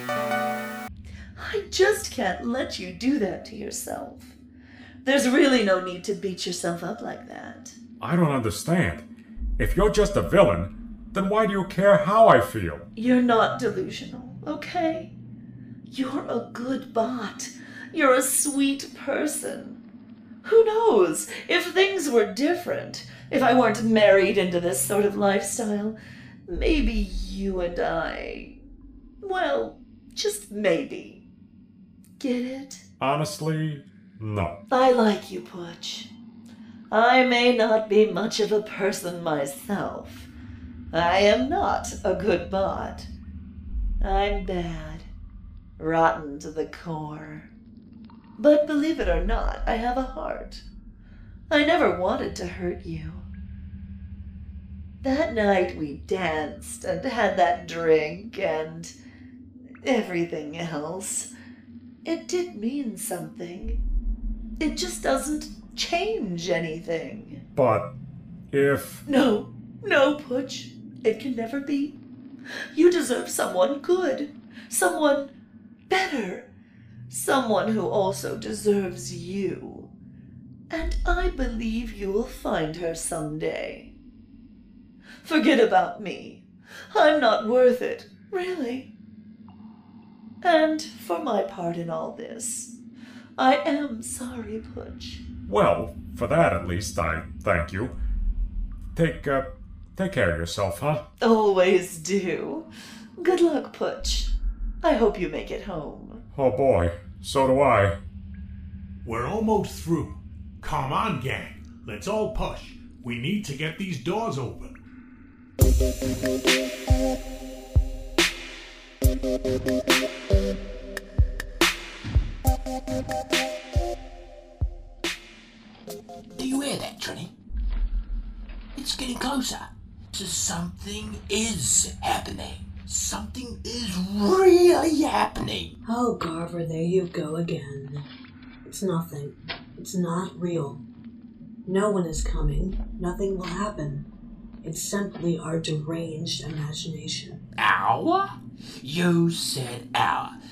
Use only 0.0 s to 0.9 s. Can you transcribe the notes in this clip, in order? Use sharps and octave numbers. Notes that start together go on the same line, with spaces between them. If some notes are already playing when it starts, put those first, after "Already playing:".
Already playing: B2
D5 F#5
A3
D5 F#5